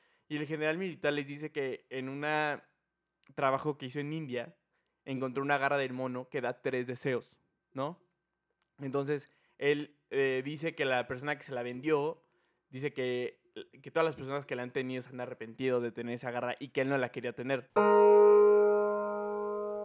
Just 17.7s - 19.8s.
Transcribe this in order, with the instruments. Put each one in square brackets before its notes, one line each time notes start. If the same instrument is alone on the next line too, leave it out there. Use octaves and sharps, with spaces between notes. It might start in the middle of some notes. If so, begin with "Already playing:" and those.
[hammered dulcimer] G#3 A#4 A#5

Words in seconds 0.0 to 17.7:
Y el general militar les dice que en un trabajo que hizo en India, encontró una garra del mono que da tres deseos, ¿no? Entonces, él eh, dice que la persona que se la vendió, dice que, que todas las personas que la han tenido se han arrepentido de tener esa garra y que él no la quería tener.